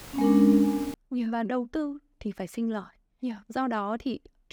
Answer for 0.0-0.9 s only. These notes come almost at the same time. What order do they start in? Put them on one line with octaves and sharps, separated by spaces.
C#4 B3 G#3 A#4 D4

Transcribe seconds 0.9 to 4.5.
yeah. và đầu tư thì phải sinh lời yeah. do đó thì